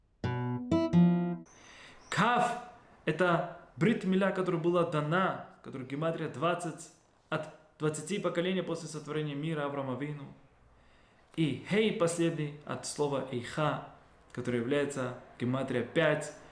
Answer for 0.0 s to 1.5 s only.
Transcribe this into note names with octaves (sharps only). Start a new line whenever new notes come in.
B2
E4
F3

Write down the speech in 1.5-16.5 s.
Кав– это брит миля, которая была дана, которая гематрия 20, от 20 поколений после сотворения мира Авраама Вину. И хей последний от слова эйха, который является гематрия 5,